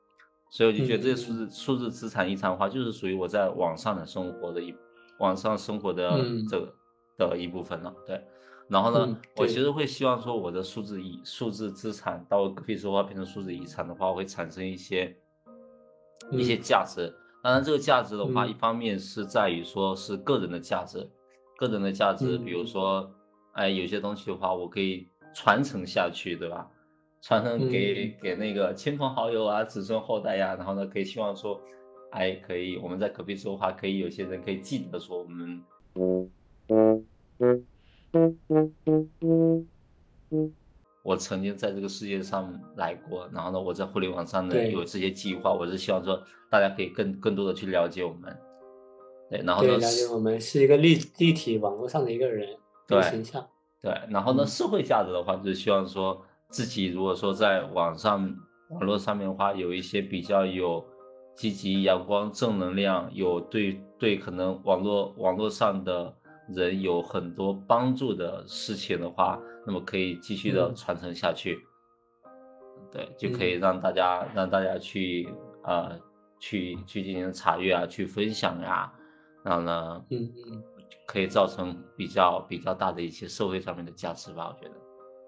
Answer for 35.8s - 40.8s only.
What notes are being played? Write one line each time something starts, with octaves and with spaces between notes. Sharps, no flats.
F#2
A2
B2
E3
D#3
D#3
E3
D#3